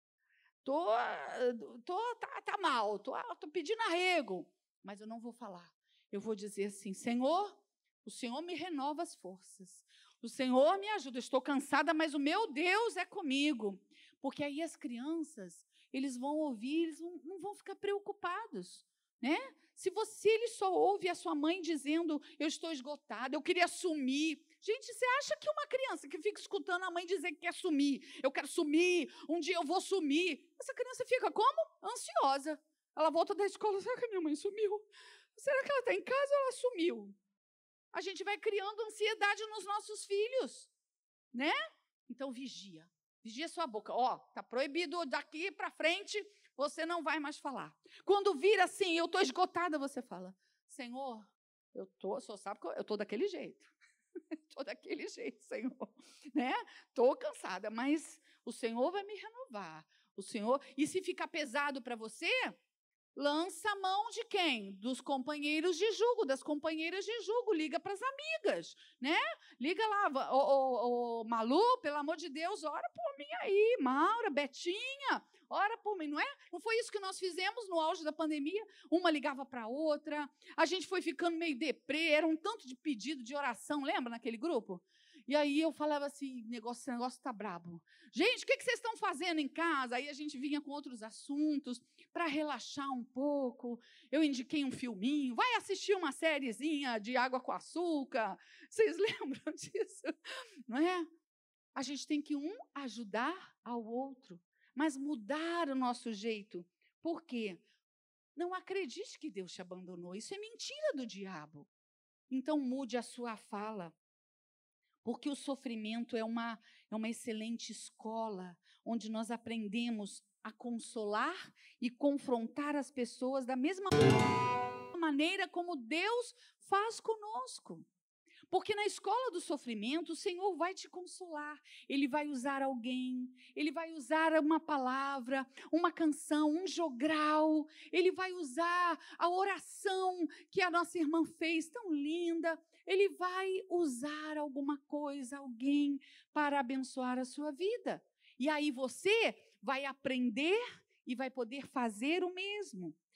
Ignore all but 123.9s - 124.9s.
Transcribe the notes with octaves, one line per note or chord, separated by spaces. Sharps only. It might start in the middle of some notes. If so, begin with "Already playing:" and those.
D3
C3
B2
B3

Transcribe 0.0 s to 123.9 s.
Tô, tô tá, tá mal, tô, tô pedindo arrego, mas eu não vou falar. Eu vou dizer assim: Senhor, o Senhor me renova as forças. O Senhor me ajuda. Estou cansada, mas o meu Deus é comigo. Porque aí as crianças, eles vão ouvir, eles não, não vão ficar preocupados. Né? Se você ele só ouve a sua mãe dizendo eu estou esgotada, eu queria sumir. Gente, você acha que uma criança que fica escutando a mãe dizer que quer sumir, eu quero sumir, um dia eu vou sumir, essa criança fica como? Ansiosa. Ela volta da escola, será que minha mãe sumiu? Será que ela está em casa ou ela sumiu? A gente vai criando ansiedade nos nossos filhos, né? Então vigia. Vigia sua boca. Ó, oh, tá proibido daqui para frente, você não vai mais falar. Quando vira assim, eu tô esgotada, você fala: "Senhor, eu tô, só sabe que eu, tô daquele jeito. tô daquele jeito, Senhor, né? Tô cansada, mas o Senhor vai me renovar. O Senhor, e se ficar pesado para você, lança a mão de quem? Dos companheiros de julgo, das companheiras de julgo, liga para as amigas, né? Liga lá, ô, ô, Malu, pelo amor de Deus, ora por mim aí, Maura, Betinha, ora por mim, não é? Não foi isso que nós fizemos no auge da pandemia? Uma ligava para a outra, a gente foi ficando meio deprê, era um tanto de pedido de oração, lembra naquele grupo? E aí eu falava assim, negócio, esse negócio está brabo. Gente, o que, que vocês estão fazendo em casa? Aí a gente vinha com outros assuntos para relaxar um pouco. Eu indiquei um filminho, vai assistir uma sériezinha de água com açúcar. Vocês lembram disso? Não é? A gente tem que um ajudar ao outro, mas mudar o nosso jeito. Por quê? Não acredite que Deus te abandonou. Isso é mentira do diabo. Então mude a sua fala. Porque o sofrimento é uma, é uma excelente escola, onde nós aprendemos a consolar e confrontar as pessoas da mesma